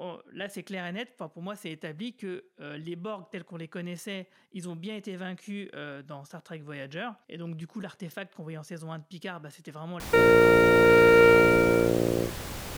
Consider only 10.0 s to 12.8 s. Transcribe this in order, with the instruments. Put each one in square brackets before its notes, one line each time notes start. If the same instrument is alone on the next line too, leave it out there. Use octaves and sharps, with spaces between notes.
[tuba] A#1 [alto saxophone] A#4